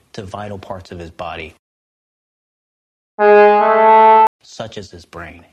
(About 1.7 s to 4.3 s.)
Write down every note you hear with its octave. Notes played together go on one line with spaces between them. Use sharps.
G#3
A3